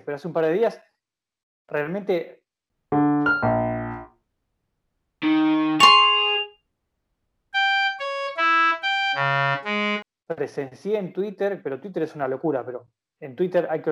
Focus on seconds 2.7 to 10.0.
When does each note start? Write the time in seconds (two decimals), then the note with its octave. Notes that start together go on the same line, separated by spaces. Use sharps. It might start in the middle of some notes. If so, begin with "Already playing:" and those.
2.92 D3
3.26 F6
3.43 A#1
5.23 D#3
5.80 G#4 C6 C#6 F7
7.54 G5
7.99 C#5
8.37 E4
8.83 G5
9.15 C#3
9.65 G#3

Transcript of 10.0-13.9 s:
presencié en Twitter, pero Twitter es una locura, pero en Twitter